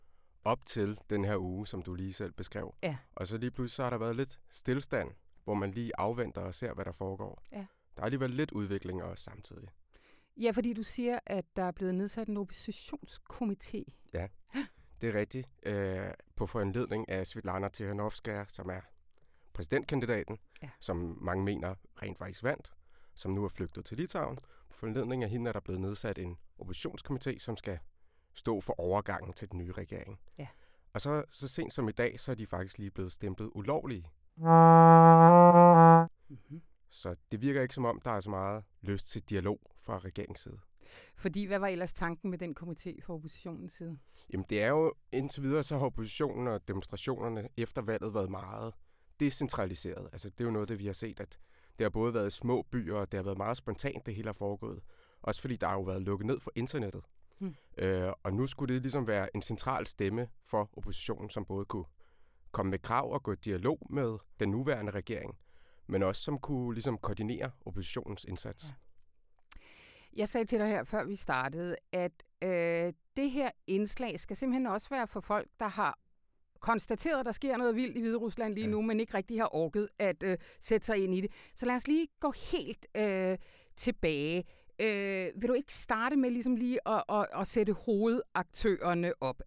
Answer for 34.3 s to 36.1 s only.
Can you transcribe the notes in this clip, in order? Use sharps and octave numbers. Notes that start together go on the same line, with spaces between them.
E3
F3
F3
E3